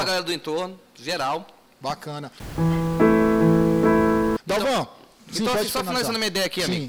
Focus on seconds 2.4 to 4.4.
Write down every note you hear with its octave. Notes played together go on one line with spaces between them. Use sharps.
E3
A3 E4
E3
A3 E4